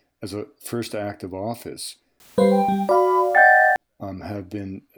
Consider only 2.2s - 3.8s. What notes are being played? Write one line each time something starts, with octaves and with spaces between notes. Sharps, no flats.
G3 B4 C5 F5
G5
G3
F#4 D5 F5 B5
D#5 F#5 G5 G6 A6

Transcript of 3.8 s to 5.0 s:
um, have been